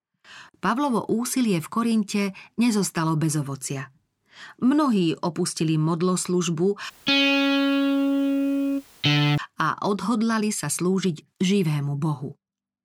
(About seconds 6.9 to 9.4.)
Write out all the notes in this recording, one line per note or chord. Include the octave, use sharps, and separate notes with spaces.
C#4
D3